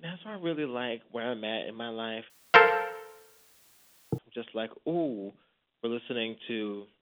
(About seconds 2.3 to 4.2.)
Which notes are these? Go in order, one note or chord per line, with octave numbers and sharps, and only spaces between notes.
A4 A#4 C5 F5